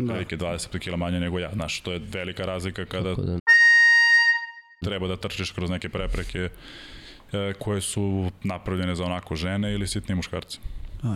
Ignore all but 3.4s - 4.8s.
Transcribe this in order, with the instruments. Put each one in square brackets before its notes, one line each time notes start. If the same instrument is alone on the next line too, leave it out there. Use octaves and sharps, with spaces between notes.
[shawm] A#5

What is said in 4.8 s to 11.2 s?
treba da trčiš kroz neke prepreke koje su napravljene za onako žene ili sitni muškarci. A,